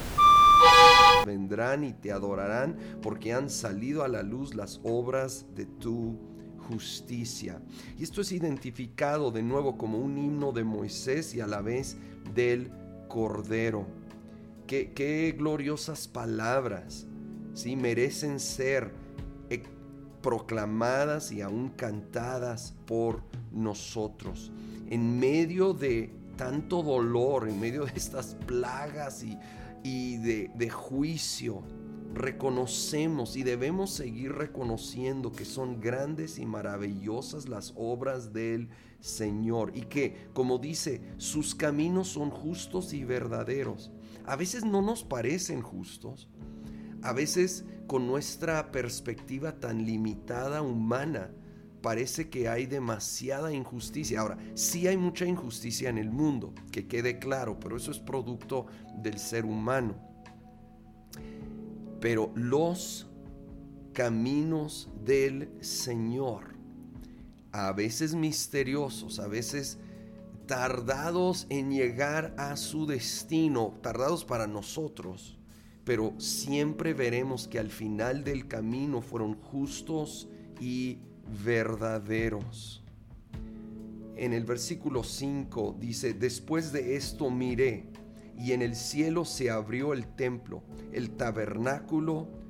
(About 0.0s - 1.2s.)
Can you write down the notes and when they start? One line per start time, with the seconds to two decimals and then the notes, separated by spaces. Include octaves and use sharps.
0.18 D6
0.63 B4 G#5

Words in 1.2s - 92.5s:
vendrán y te adorarán porque han salido a la luz las obras de tu justicia. Y esto es identificado de nuevo como un himno de Moisés y a la vez del Cordero. Qué, gloriosas palabras, ¿sí? merecen ser eh, proclamadas y aún cantadas por nosotros. En medio de tanto dolor, en medio de estas plagas y, de juicio, reconocemos y debemos seguir reconociendo que son grandes y maravillosas las obras del Señor y que, como dice, sus caminos son justos y verdaderos. A veces no nos parecen justos, a veces con nuestra perspectiva tan limitada humana, parece que hay demasiada injusticia. Ahora, sí hay mucha injusticia en el mundo, que quede claro, pero eso es producto del ser humano. Pero los caminos del Señor, a veces misteriosos, a veces tardados en llegar a su destino, tardados para nosotros, pero siempre veremos que al final del camino fueron justos y verdaderos. En el versículo 5 dice, después de esto miré y en el cielo se abrió el templo, el tabernáculo